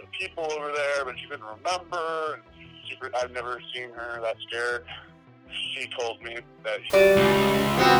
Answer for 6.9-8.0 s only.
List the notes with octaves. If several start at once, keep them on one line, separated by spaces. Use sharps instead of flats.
G3 F#4 D5
C#2
B3 C4 F#4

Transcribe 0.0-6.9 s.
of people over there, but she couldn't remember. And she, I've never seen her that scared. She told me that